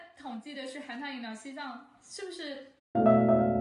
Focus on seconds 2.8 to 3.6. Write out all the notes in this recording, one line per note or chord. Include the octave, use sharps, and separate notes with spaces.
B2 A3 D4 F5
E5
F5
E5
F5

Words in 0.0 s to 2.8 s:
统计的是含糖饮料，西藏是不是？